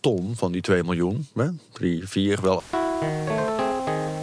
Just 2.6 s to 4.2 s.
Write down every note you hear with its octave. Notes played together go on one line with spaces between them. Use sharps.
E4 F#4
D#3
A3 C#5
C5
A4
C4 G#4
D#3 G#4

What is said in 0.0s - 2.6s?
ton van die 2 miljoen... Hè, 3, 4 wel